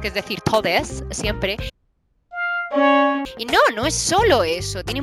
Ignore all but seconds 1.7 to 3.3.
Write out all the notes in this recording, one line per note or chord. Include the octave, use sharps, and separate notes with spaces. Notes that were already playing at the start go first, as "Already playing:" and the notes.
F5
C#4 C#5 D5 G#5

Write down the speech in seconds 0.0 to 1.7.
que es decir todes siempre.